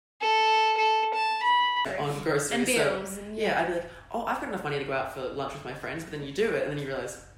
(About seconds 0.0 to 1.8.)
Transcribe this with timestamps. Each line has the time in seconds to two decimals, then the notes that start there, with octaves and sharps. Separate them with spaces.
0.21 A4
0.77 A4
1.14 A5
1.43 B5